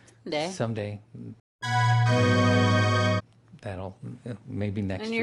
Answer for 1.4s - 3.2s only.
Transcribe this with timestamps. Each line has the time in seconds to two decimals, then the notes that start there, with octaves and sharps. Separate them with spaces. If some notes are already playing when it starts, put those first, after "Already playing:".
1.62 A#2 F#5 B5 G#6
2.06 G#2 F#3 B3 D#5 C#6 G6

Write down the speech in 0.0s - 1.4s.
Someday. someday